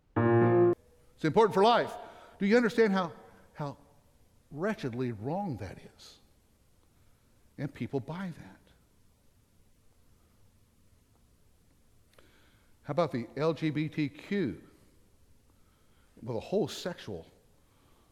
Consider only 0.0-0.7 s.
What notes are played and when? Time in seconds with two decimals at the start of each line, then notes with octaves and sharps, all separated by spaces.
0.16 A#2
0.41 F3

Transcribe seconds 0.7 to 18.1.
It's important for life. Do you understand how, how wretchedly wrong that is? And people buy that. How about the LGBTQ? Well, the whole sexual